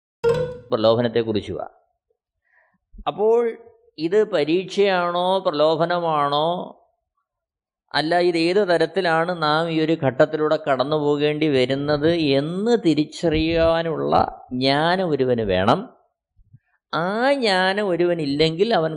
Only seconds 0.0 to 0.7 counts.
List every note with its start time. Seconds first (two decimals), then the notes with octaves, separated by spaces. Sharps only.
0.24 A#4
0.29 C5
0.35 B4